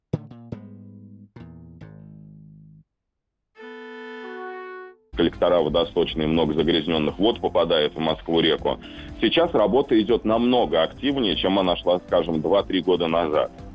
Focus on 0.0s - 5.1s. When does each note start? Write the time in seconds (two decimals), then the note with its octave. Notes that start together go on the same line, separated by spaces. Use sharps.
0.13 A2 D3 D#3 A3
0.30 A#2
0.52 G#2 G3 G#3 B3
1.36 E2 A#2
1.81 G#1 G#2
3.56 B3 A4
4.24 F#4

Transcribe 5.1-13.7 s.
коллектора водосточные много загрязненных вод попадает в Москву-реку. Сейчас работа идет намного активнее, чем она шла, скажем, 2-3 года назад.